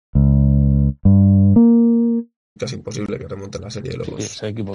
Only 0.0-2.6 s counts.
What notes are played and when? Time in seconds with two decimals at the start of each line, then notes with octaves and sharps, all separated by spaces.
0.15 C#2
1.05 G2
1.56 A#3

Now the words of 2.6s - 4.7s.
casi imposible que remonten la serie de Sí, los es el equipo